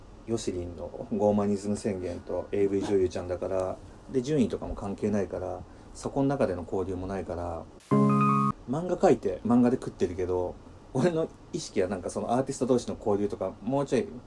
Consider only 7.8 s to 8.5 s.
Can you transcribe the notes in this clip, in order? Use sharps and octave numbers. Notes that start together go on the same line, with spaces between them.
C#3 G#3 C6
D#6
D#6
C#6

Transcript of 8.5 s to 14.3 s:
漫画描いて漫画で食ってるけど俺の意識はなんかそのアーティスト同士の交流とかもうちょい